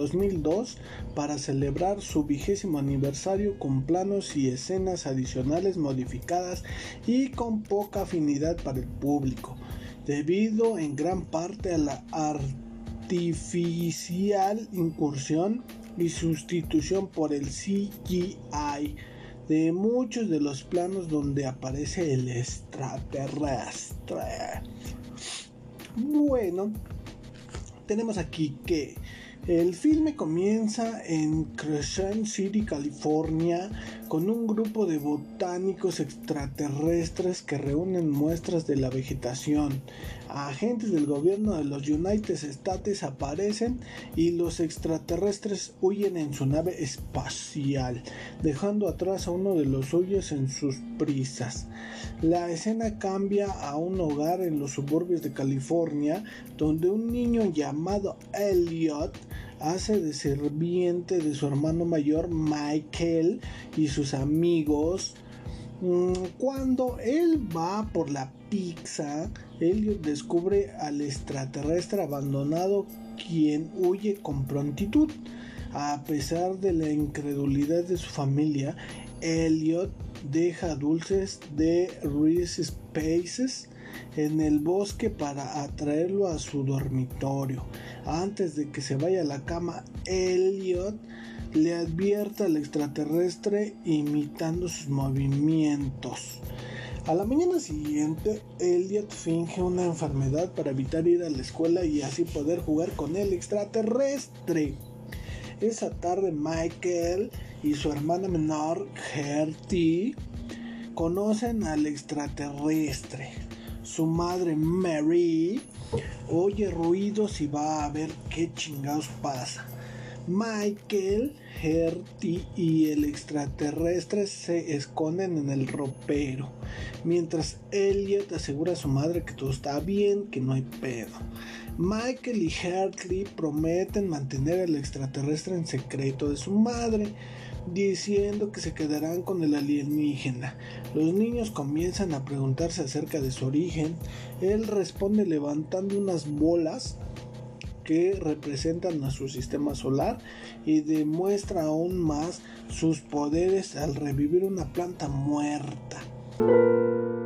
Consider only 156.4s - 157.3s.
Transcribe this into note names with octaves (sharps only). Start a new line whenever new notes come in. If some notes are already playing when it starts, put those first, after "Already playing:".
Already playing: A#2 A4
B4
A#4